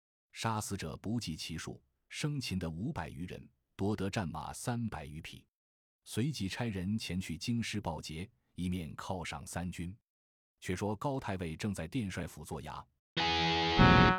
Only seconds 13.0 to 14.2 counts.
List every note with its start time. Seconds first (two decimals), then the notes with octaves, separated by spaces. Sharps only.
13.17 E3 G#4
13.79 E1 A#1 C3 F#3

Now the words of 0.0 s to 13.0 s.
杀死者不计其数，生擒的五百余人，夺得战马三百余匹。随即差人前去京师报捷，一面犒赏三军。却说高太尉正在殿帅府坐衙，